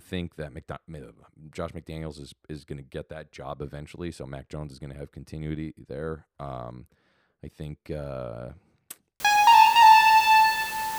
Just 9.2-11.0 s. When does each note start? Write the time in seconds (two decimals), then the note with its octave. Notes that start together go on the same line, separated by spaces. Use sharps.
9.25 G#5
9.47 A#5
9.54 A5
9.76 A#5
9.82 A5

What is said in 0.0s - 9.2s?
think that McDo- Josh McDaniels is is going to get that job eventually. So Mac Jones is going to have continuity there. Um, I think uh,